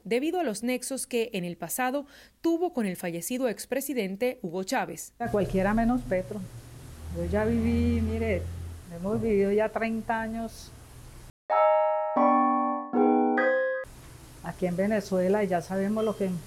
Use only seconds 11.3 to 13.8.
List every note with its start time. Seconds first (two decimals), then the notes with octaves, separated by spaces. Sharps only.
11.50 D#5 F#5 G#5 A#5 E6
12.16 B3 D4 D5 G5 B5 C#6
12.93 B3 D#4 G#4 B4 G5
13.37 C5 D#6 G6 G#6 A#6 B6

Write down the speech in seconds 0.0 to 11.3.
debido a los nexos que en el pasado tuvo con el fallecido expresidente Hugo Chávez. A cualquiera menos Petro. Yo ya viví, mire, hemos vivido ya 30 años